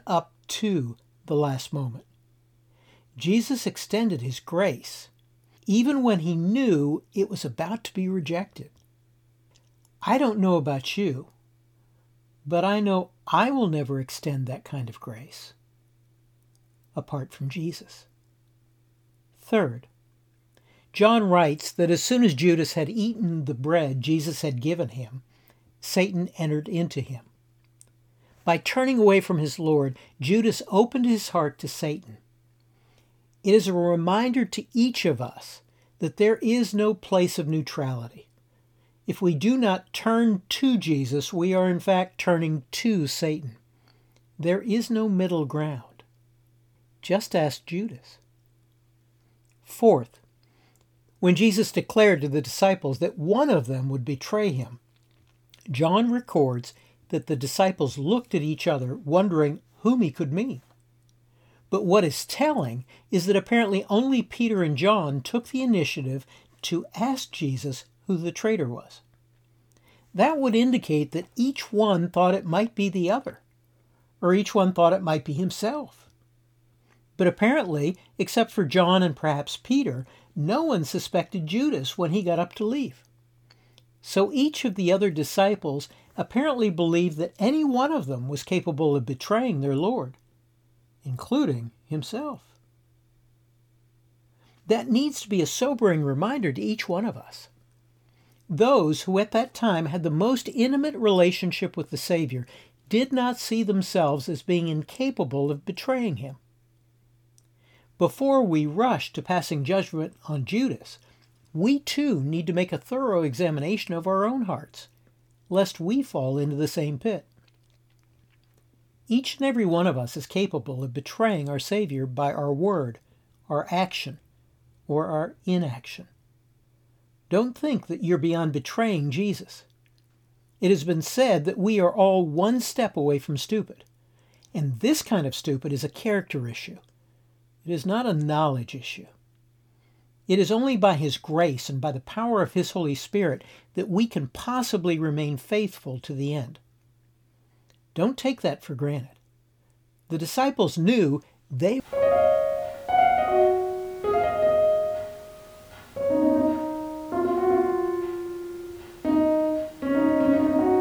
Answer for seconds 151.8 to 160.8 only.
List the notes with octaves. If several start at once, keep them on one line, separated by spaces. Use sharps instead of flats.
C#5
D#5
F5
F#5
F5
D#5
F#4
G#4
F5
D#5
D#5
C#5
D#4
D#4
D#4
F4
F4
F#4
F4
D#4
C#4
D#4
C#4
D#4
D#4
F#4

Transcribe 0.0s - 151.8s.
up to the last moment. Jesus extended his grace even when he knew it was about to be rejected. I don't know about you, but I know I will never extend that kind of grace apart from Jesus. Third, John writes that as soon as Judas had eaten the bread Jesus had given him, Satan entered into him. By turning away from his Lord, Judas opened his heart to Satan. It is a reminder to each of us that there is no place of neutrality. If we do not turn to Jesus, we are in fact turning to Satan. There is no middle ground. Just ask Judas. Fourth, when Jesus declared to the disciples that one of them would betray him, John records that the disciples looked at each other, wondering whom he could mean. But what is telling is that apparently only Peter and John took the initiative to ask Jesus who the traitor was. that would indicate that each one thought it might be the other, or each one thought it might be himself. But apparently, except for John and perhaps Peter, no one suspected Judas when he got up to leave. So each of the other disciples apparently believed that any one of them was capable of betraying their Lord, including himself. That needs to be a sobering reminder to each one of us. Those who at that time had the most intimate relationship with the Savior did not see themselves as being incapable of betraying him. Before we rush to passing judgment on Judas, we too need to make a thorough examination of our own hearts, lest we fall into the same pit. Each and every one of us is capable of betraying our Savior by our word, our action, or our inaction. Don't think that you're beyond betraying Jesus. It has been said that we are all one step away from stupid, and this kind of stupid is a character issue. It is not a knowledge issue. It is only by His grace and by the power of His Holy Spirit that we can possibly remain faithful to the end. Don't take that for granted. The disciples knew they